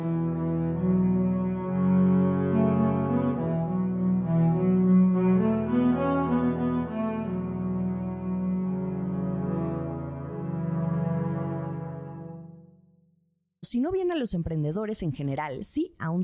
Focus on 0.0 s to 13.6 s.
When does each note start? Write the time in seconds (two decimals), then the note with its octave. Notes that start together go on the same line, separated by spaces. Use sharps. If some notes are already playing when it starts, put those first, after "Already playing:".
Already playing: E2 B2 E3
0.33 E3
0.77 F#3
1.64 F#2 C#3
2.50 A3
2.79 A3
3.08 B3
3.37 E2 B2 E3
3.67 F#3
3.96 F#3
4.24 E3
4.53 F#3
4.82 F#3
5.11 E2 B2 F#3
5.40 A3
5.69 B3
5.97 C#4
6.27 B3
6.56 B3
6.85 E2 B2 A3
7.29 F#3
8.58 E2 C#3
9.46 E3
10.04 E3
10.33 F#2 C#3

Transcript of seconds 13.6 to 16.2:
si no bien a los emprendedores en general, sí a un